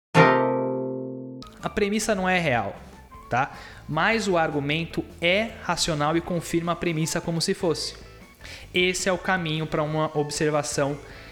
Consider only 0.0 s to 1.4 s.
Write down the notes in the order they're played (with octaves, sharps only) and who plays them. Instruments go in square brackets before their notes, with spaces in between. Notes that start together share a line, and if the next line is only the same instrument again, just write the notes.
[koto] C3 A3 F4 G4 A#4 D#5